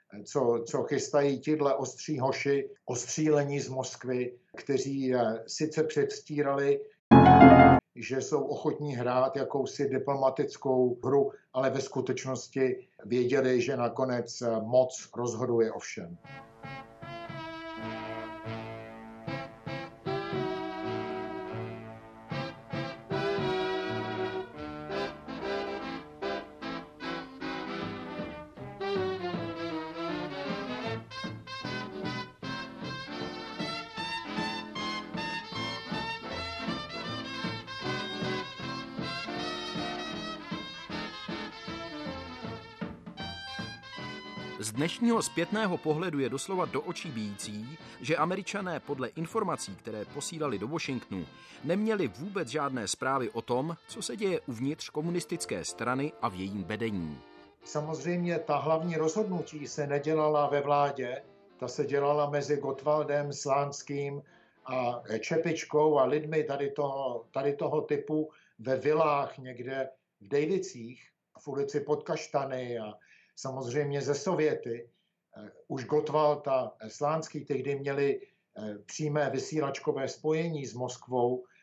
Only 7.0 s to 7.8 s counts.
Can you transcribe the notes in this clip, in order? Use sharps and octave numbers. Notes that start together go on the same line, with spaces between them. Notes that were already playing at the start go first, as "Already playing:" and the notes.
F1 F2 C#3 G#5
F#5
F1 F2 C#3 F5
D#5
F5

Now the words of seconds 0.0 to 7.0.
eh, co, co chystají tihle ostří hoši, ostřílení z Moskvy, kteří eh, sice předstírali,